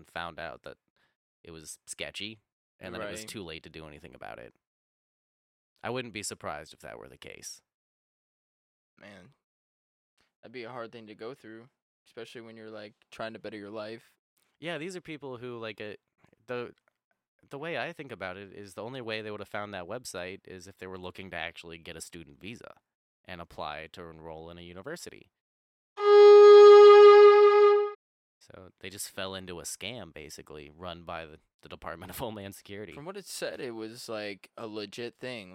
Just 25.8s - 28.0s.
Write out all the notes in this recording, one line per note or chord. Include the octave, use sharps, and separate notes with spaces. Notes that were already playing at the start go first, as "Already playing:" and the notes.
G#4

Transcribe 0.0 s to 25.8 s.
found out that it was sketchy, and then it was too late to do anything about it. I wouldn't be surprised if that were the case. Man, that'd be a hard thing to go through, especially when you're like trying to better your life. Yeah, these are people who like it. The the way I think about it is the only way they would have found that website is if they were looking to actually get a student visa and apply to enroll in a university.